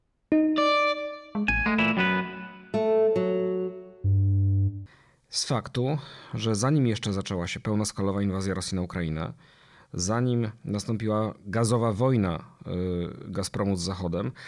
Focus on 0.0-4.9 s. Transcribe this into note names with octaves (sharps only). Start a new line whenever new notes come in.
D#4
D5
G#3
A1 G#5
G#3 A3
A#2 E3 E4
F#2 F#3 B3 B4
A3
F#3
G2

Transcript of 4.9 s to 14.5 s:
z faktu, że zanim jeszcze zaczęła się pełnoskalowa inwazja Rosji na Ukrainę, zanim nastąpiła gazowa wojna y, Gazpromu z Zachodem,